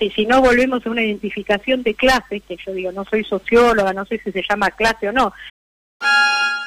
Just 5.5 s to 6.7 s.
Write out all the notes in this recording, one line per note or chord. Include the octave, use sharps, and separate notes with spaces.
G#5 F6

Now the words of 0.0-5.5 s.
Y si no volvemos a una identificación de clase, que yo digo, no soy socióloga, no sé si se llama clase o no,